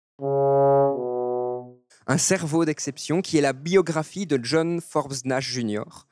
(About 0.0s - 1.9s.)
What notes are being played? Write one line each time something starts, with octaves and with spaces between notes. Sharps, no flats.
C#3
B2